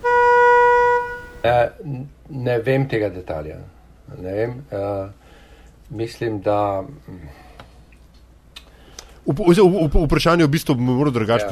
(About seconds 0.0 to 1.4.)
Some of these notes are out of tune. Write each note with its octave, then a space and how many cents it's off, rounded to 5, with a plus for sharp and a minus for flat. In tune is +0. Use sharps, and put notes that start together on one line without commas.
B4 -30